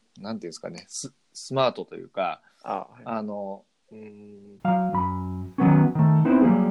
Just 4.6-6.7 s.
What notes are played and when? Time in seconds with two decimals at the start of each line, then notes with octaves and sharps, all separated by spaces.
4.65 F#3 F5
4.93 F#2 B5
5.58 D#3 F#3 B3 C#4
5.95 D#3 A3
6.25 B3 C4 D#4 E4 B4 C5
6.42 F#3 G3 A#3 G#4